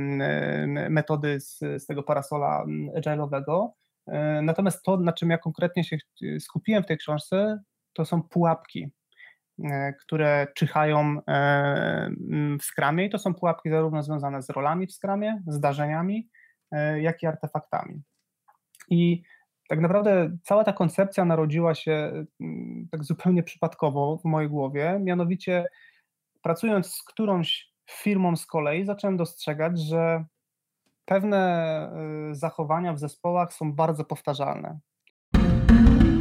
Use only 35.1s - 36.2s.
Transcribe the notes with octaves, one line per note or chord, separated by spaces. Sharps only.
F3
A#1
A#3
C4
E4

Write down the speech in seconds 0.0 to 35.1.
metody z, z tego parasola Agile'owego. E, natomiast to, na czym ja konkretnie się skupiłem w tej książce, to są pułapki, które czyhają e, w skramie i to są pułapki zarówno związane z rolami w skramie, zdarzeniami, e, jak i artefaktami. I tak naprawdę cała ta koncepcja narodziła się tak zupełnie przypadkowo w mojej głowie, mianowicie pracując z którąś firmą z kolei zacząłem dostrzegać, że pewne zachowania w zespołach są bardzo powtarzalne.